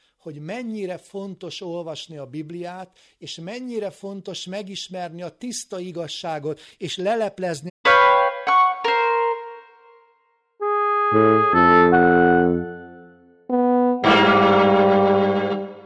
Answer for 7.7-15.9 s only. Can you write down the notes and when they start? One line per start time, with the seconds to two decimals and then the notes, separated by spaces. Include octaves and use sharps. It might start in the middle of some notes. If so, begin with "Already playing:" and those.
7.85 B4 C#5 F5 G5
8.47 F#5 C#6
8.84 A#4 C5
10.61 G#4
11.13 A2
11.54 F2 A4
11.93 F#5
13.50 B3
14.04 G2 G3 A#3